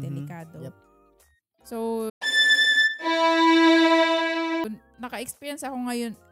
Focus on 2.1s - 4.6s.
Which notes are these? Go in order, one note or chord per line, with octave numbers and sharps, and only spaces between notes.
A6
E4